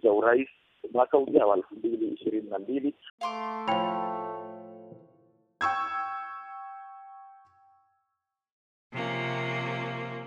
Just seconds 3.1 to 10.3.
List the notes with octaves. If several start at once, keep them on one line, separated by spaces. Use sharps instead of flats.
A3 F5 C6 D6
A2 F3 G5 B5
G5 C#6 E6 G#6
C3 F3 A#3 C#4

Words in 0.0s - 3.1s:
cha urais mwaka ujao elfu mbili ishirini na mbili